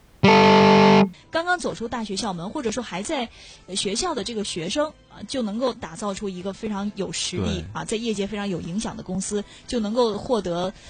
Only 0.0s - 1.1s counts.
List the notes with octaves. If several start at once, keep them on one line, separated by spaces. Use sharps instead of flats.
G3 A4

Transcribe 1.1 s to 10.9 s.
刚刚走出大学校门，或者说还在学校。的这个学生啊，就能够打造出一个非常有实力啊，在业界非常有影响的公司，就能够获得